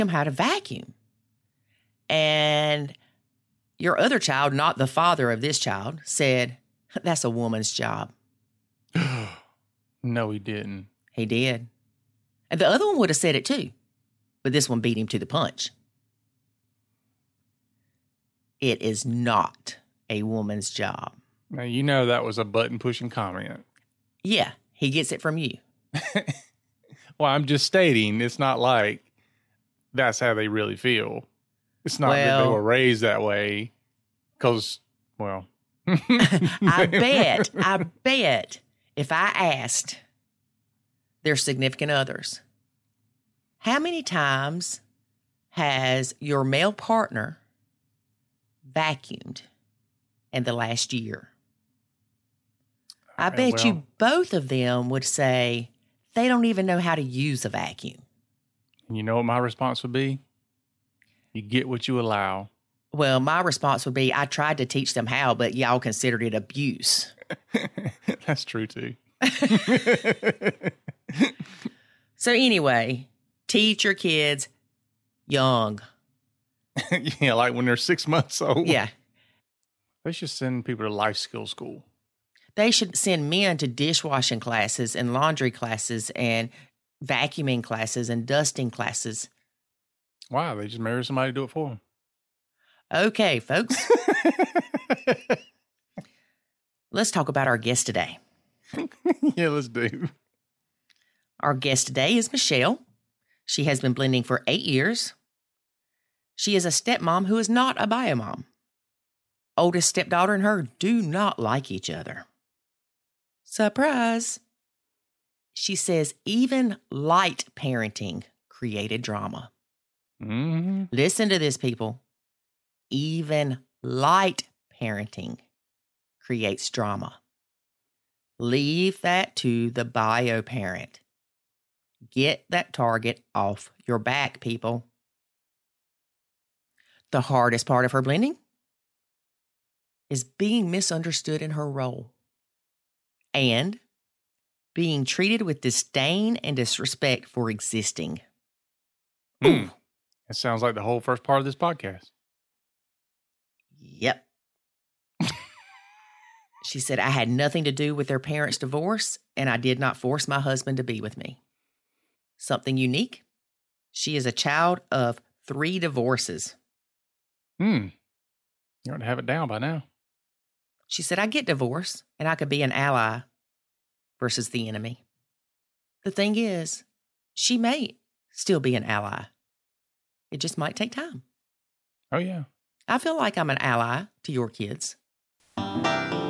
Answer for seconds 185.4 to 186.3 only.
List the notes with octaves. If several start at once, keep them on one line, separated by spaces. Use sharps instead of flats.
G2 G3
C3 E3
D4 G4 A#4 E5
D3 F3 G3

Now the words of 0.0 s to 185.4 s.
him how to vacuum. And your other child, not the father of this child, said, That's a woman's job. no, he didn't. He did. And the other one would have said it too, but this one beat him to the punch. It is not a woman's job. Now you know that was a button pushing comment. Yeah, he gets it from you. Well, I'm just stating it's not like that's how they really feel. It's not that they were raised that way. Because, well, I bet, I bet if I asked their significant others, how many times has your male partner vacuumed in the last year? I Uh, bet you both of them would say they don't even know how to use a vacuum. You know what my response would be? You get what you allow. Well, my response would be I tried to teach them how, but y'all considered it abuse. That's true too. So, anyway, teach your kids young. yeah, like when they're six months old. Yeah. They should send people to life skill school. They should send men to dishwashing classes and laundry classes and vacuuming classes and dusting classes. Wow, they just marry somebody to do it for them. Okay, folks, let's talk about our guest today. yeah, let's do. Our guest today is Michelle. She has been blending for eight years. She is a stepmom who is not a biomom. Oldest stepdaughter and her do not like each other. Surprise! She says even light parenting created drama. hmm Listen to this, people. Even light parenting creates drama. Leave that to the bio parent. Get that target off your back, people. The hardest part of her blending is being misunderstood in her role and being treated with disdain and disrespect for existing. Mm. It sounds like the whole first part of this podcast. Yep. she said, I had nothing to do with their parents' divorce, and I did not force my husband to be with me. Something unique. She is a child of three divorces. Hmm. You ought to have it down by now. She said, I get divorced, and I could be an ally versus the enemy. The thing is, she may still be an ally. It just might take time. Oh yeah. I feel like I'm an ally to your kids.